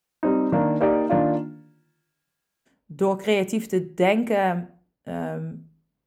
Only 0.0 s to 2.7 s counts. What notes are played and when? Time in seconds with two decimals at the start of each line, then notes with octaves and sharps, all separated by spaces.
0.23 G3 C4 D#4
0.52 D#3 A#3 D4
0.81 A#3 D#4 G4 D5
1.09 D#3 A#3 D4 F4